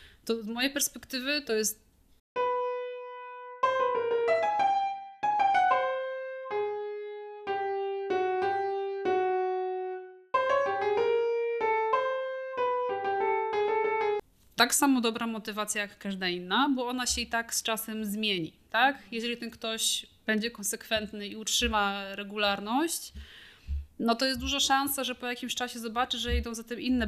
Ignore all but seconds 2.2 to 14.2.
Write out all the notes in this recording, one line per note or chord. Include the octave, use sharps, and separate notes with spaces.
B4
C5
B4
A#4
A#4
E5
G#5
G5
G#5
G5
F#5
C5
G#4
G4
F#4
G4
F#4
C5
C#5
G4
G#4
A#4
A4
C5
B4
G4
G4
A4
G#4
A4
A4
G#4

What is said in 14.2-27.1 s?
tak samo dobra motywacja jak każda inna, bo ona się i tak z czasem zmieni. Tak? Jeżeli ten ktoś będzie konsekwentny i utrzyma regularność, no to jest duża szansa, że po jakimś czasie zobaczy, że idą za tym inne